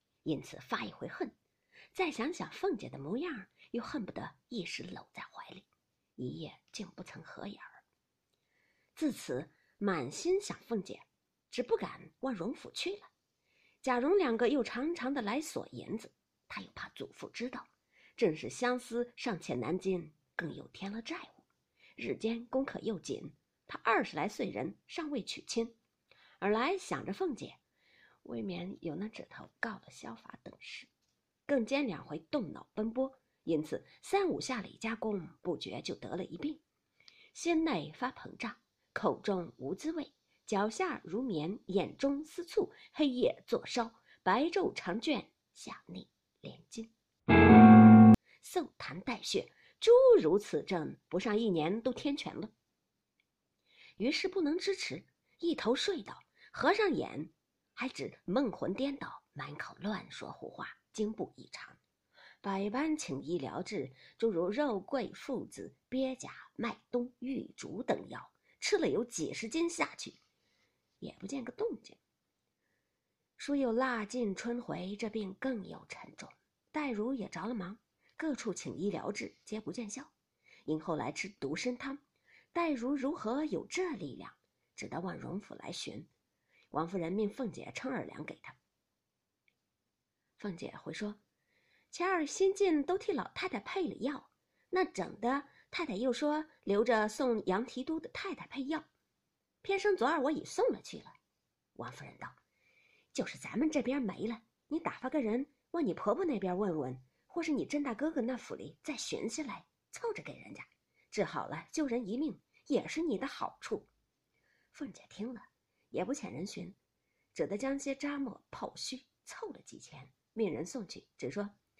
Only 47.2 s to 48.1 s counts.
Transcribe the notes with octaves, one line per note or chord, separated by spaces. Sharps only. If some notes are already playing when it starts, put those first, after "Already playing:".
C2 F2 A#3 E4 G#4 A4
A2 A#3 C4 F#4